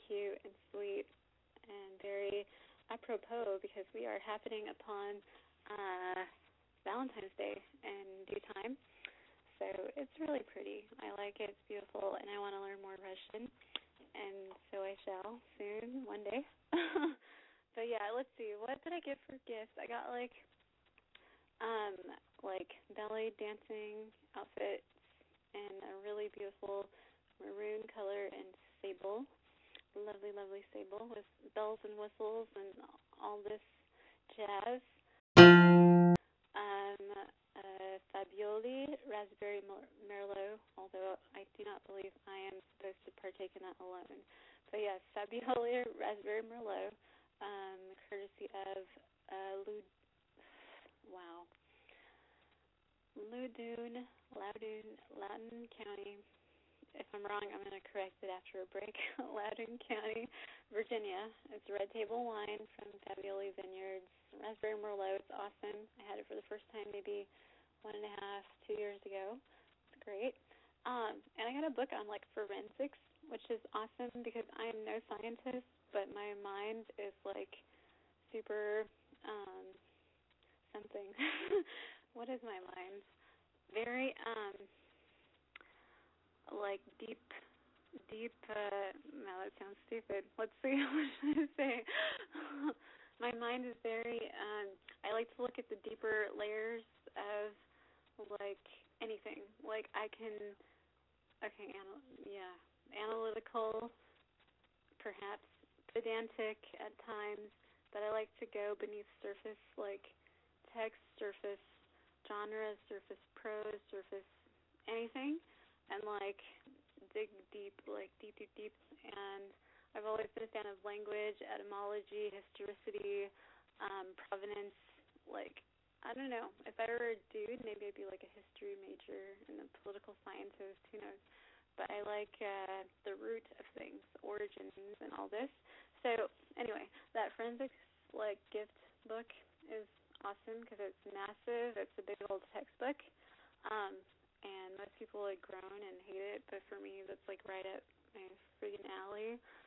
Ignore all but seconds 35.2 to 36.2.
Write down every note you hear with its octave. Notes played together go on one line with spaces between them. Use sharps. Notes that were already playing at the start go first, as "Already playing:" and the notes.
F3 F4